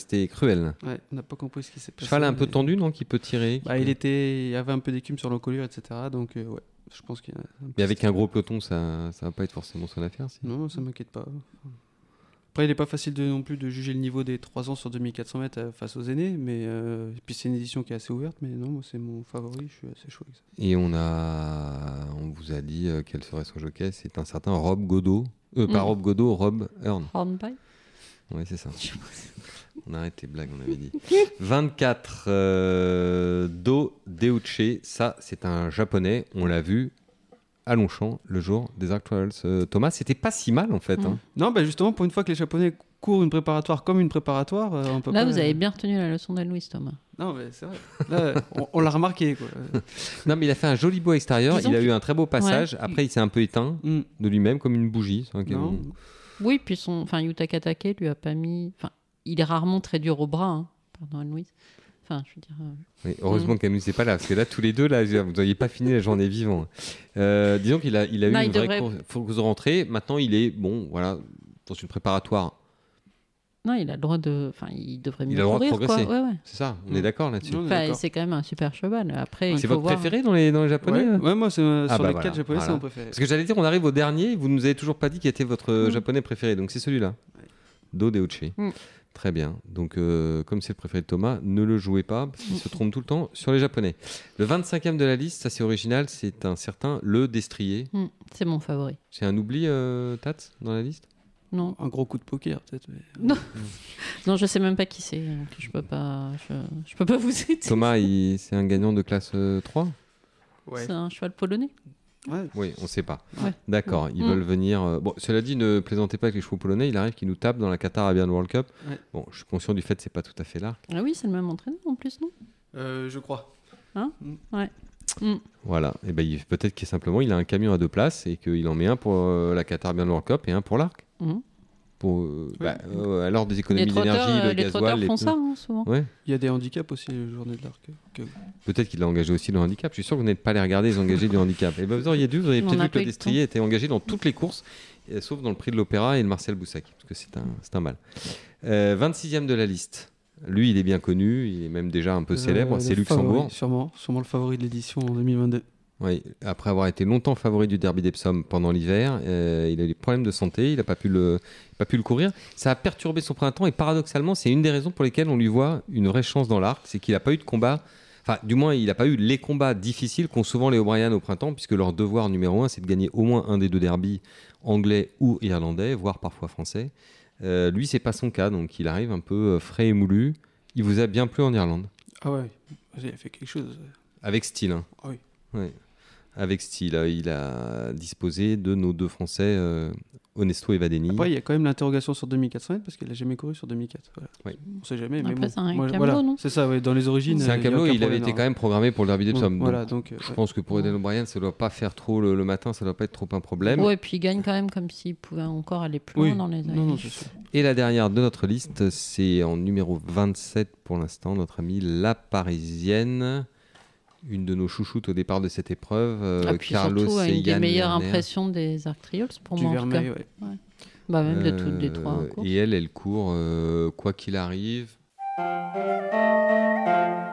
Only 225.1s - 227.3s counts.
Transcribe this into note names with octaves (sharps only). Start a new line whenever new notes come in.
G5
F3
G3 F5
F5
D5
A3 D#5
A3
G5
F3 F5